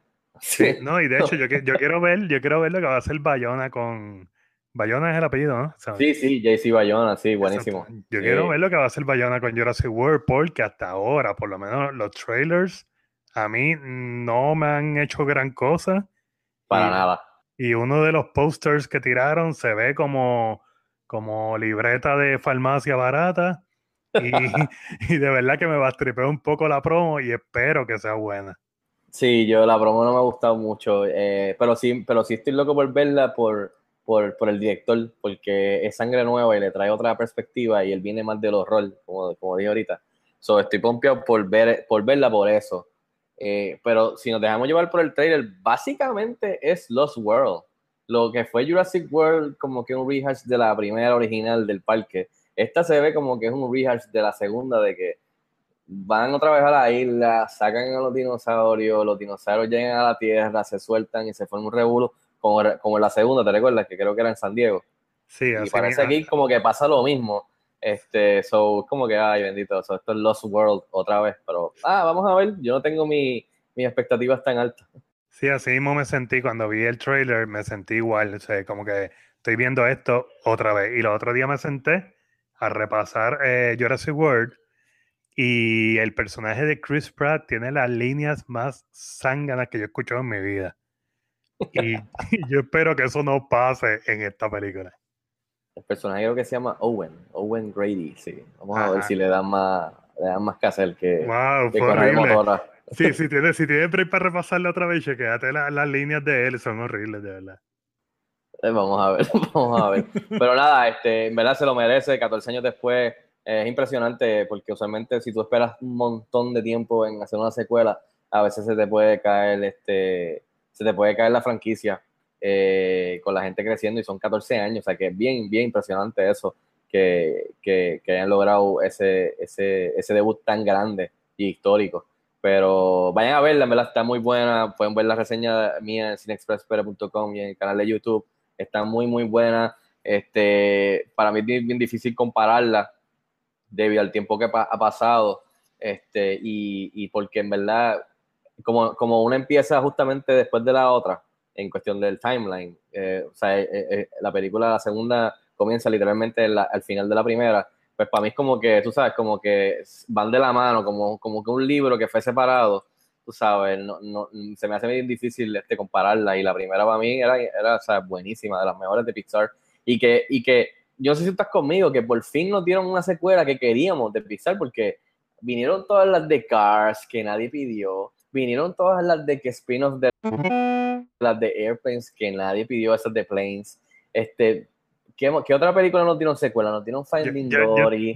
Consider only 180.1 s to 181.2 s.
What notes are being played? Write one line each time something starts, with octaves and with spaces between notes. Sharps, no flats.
A3
A2
D3
F#3
B3